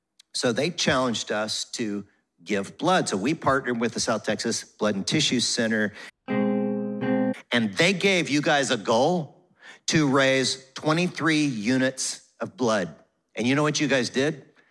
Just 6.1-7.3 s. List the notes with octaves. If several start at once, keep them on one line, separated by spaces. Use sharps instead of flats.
B2 G#3 C4
B2 G#3 C4